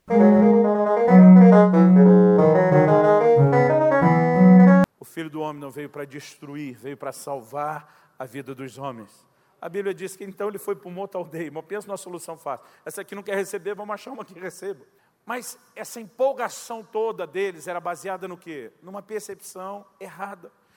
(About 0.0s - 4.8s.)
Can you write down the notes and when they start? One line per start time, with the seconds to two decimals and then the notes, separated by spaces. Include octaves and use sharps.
0.09 G#3 A#3
0.20 F#3
0.31 F#3
0.42 A#3
0.53 A#3
0.64 G#3
0.75 G#3
0.86 G#3
0.96 A#3
1.08 F#3 B3
1.18 D#4
1.35 B3
1.41 A#3
1.52 G#3
1.73 E3 F#3
1.95 C#3
2.05 G#2
2.38 D#3 E3
2.54 F#3
2.71 D#3 F#3
2.87 G#3
3.03 G#3
3.20 A#3
3.37 C#3
3.52 B3
3.69 D#4
3.80 D#4
3.91 C#4
4.02 E3 B3
4.35 F#3
4.59 B3
4.67 C#4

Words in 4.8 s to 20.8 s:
O filho do homem não veio para destruir, veio para salvar a vida dos homens. A Bíblia diz que então ele foi para uma outra aldeia. Mas pensa numa solução fácil. Essa aqui não quer receber, vamos achar uma que receba. Mas essa empolgação toda deles era baseada no quê? Numa percepção errada.